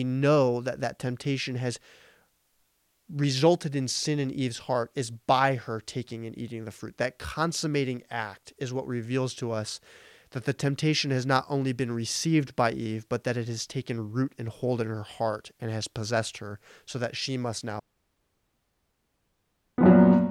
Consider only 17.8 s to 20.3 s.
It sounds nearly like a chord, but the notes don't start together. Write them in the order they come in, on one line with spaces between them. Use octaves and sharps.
B3 F3 F#2 F#3 A#2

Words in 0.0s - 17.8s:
know that that temptation has resulted in sin in Eve's heart is by her taking and eating the fruit. That consummating act is what reveals to us that the temptation has not only been received by Eve, but that it has taken root and hold in her heart and has possessed her, so that she must now